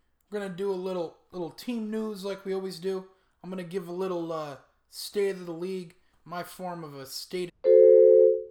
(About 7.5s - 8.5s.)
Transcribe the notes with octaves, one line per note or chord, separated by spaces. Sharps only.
F#4 A4 C5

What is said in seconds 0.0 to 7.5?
we're gonna do a little little team news like we always do. I'm gonna give a little uh, state of the league, my form of a state